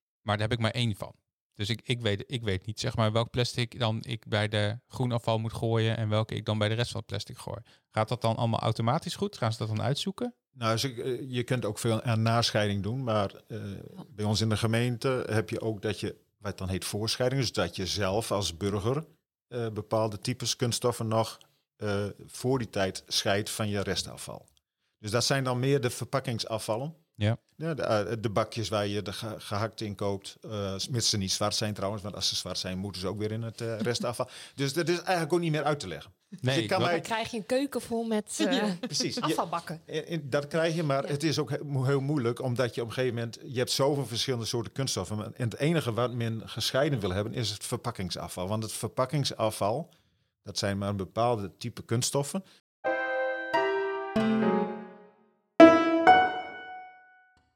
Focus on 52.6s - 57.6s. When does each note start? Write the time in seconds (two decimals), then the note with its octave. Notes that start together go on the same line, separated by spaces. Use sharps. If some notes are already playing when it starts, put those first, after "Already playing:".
52.85 E4 C5 D#5 G5
53.53 E4 G4 E5 A#5
54.16 C3 A3 C4
54.42 F#3 G#3 G#4
55.60 E4
56.07 F#5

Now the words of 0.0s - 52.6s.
maar daar heb ik maar één van. Dus ik, ik, weet, ik weet niet zeg maar welk plastic dan ik bij de groenafval moet gooien en welke ik dan bij de rest van het plastic gooi. Gaat dat dan allemaal automatisch goed? Gaan ze dat dan uitzoeken? Nou, eh, je kunt ook veel aan nascheiding doen, maar eh, bij ons in de gemeente heb je ook dat je, wat dan heet voorscheiding, dus dat je zelf als burger eh, bepaalde types kunststoffen nog voor die tijd scheidt van je restafval. Dus dat zijn dan meer de verpakkingsafvallen. Ja. Ja, de, eh, de bakjes waar je de ge- gehakt in koopt, eh mits ze niet zwart zijn trouwens, want als ze zwart zijn moeten ze ook weer in het eh, restafval. dus dat is eigenlijk ook niet meer uit te leggen. Nee, je kan wat- mij- Dan krijg je een keuken vol met eh, Precies. Afvalbakken. En- en Dat krijg je, maar Ja. het is ook he- heel moeilijk, omdat je op een gegeven moment, je hebt zoveel verschillende soorten kunststoffen. En het enige wat men gescheiden wil hebben, is het verpakkingsafval. Want het verpakkingsafval, dat zijn maar een bepaalde type kunststoffen,